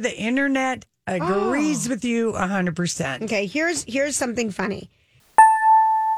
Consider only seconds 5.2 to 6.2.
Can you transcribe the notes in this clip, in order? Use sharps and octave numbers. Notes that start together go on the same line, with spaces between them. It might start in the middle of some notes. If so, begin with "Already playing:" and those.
A5